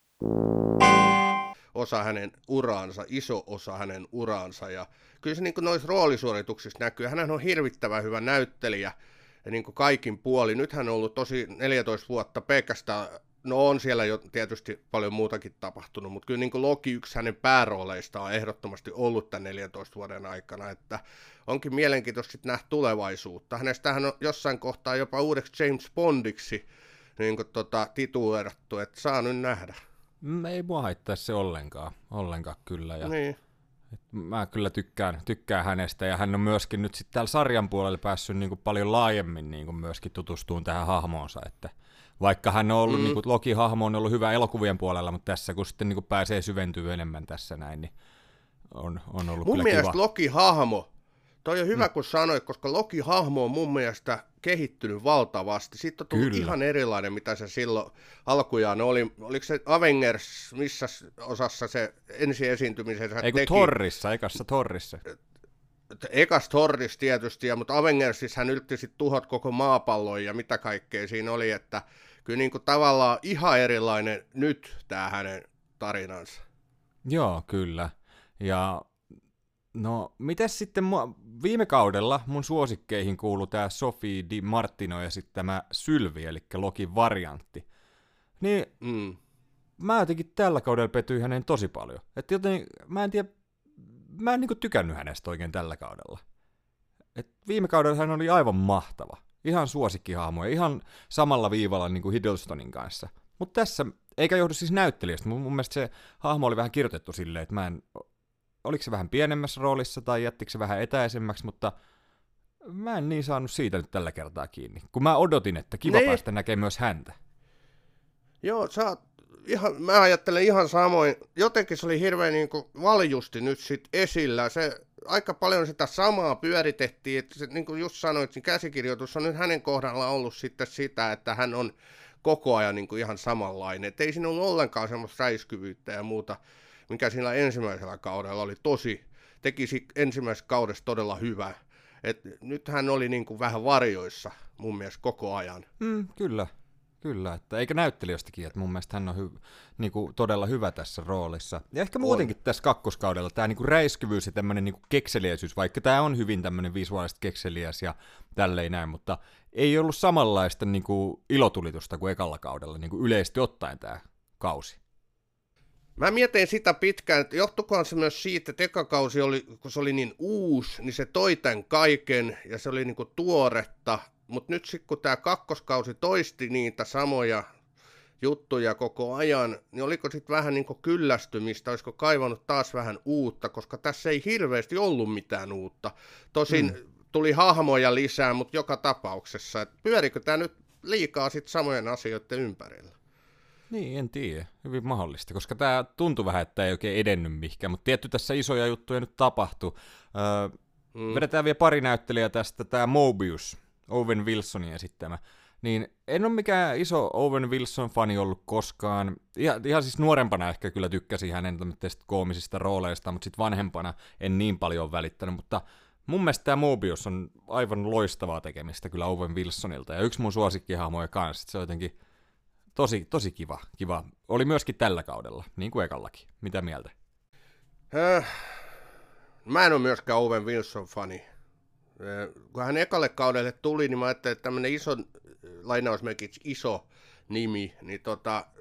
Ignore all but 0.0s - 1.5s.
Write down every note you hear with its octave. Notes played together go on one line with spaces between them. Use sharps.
A1
G3 B3 F#5 G5 C6 C7